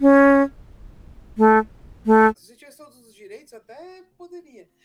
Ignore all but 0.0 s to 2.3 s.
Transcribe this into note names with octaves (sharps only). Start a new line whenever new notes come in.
C#4
A3
A3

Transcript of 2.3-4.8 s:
Se você tivesse todos os direitos, até poderia.